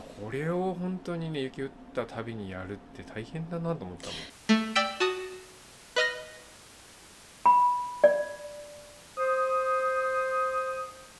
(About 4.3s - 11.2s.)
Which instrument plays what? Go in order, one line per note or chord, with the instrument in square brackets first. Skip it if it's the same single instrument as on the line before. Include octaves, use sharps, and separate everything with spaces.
[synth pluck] A3
D5 G5 E6 B6 D7
F#4 A5 D#6
B4 D#5 F6 A#6
[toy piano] B5
D5
[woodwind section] C5 D#6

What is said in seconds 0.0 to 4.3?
これを本当にね雪降ったたびにやるって大変だなと思ったもん。